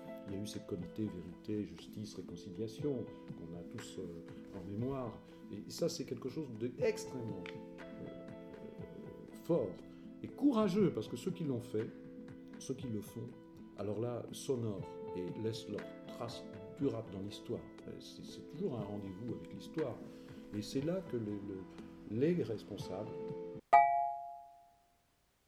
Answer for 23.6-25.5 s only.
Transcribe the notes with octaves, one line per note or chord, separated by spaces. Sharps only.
F5 G#5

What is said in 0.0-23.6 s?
Il y a eu ces comités vérité, justice, réconciliation qu'on a tous en mémoire. Et ça, c'est quelque chose d'extrêmement fort et courageux, parce que ceux qui l'ont fait, ceux qui le font, alors là, s'honorent et laissent leur trace durable dans l'histoire. C'est toujours un rendez-vous avec l'histoire. Et c'est là que les, les, responsables,